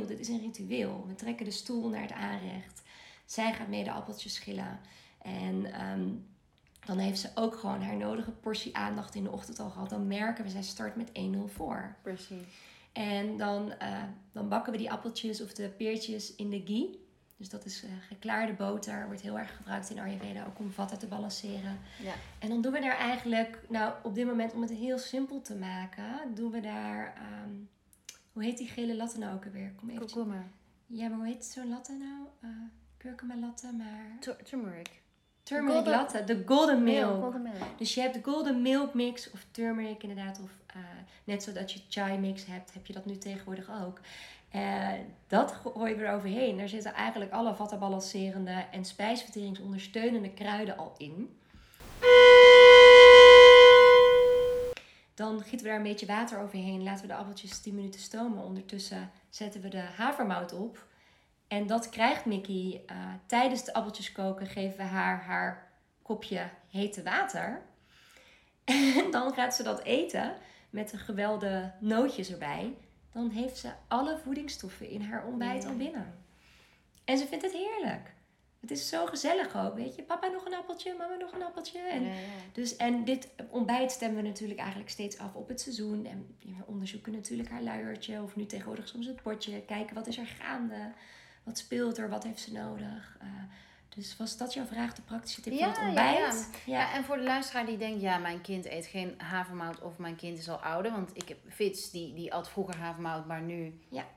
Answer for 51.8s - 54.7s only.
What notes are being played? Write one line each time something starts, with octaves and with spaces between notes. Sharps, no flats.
B4 C6